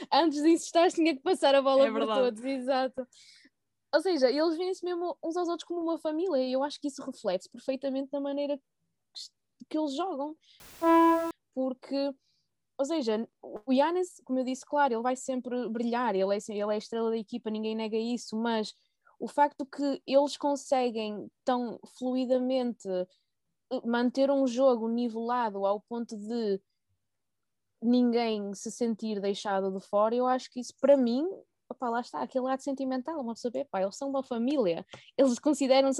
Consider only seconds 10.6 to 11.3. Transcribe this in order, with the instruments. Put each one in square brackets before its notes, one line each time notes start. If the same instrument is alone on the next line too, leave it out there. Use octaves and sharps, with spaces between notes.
[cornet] E4